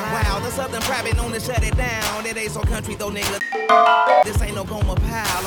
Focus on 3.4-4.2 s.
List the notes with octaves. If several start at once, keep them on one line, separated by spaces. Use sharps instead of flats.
A#6
A4 G5
E5 F5 C6 D6 D#6 F#6
A5 B5 F6
C5 D5 D#5 F#5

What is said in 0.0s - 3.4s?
Wow, the Southern private known to shut it down. It ain't so country though, nigga.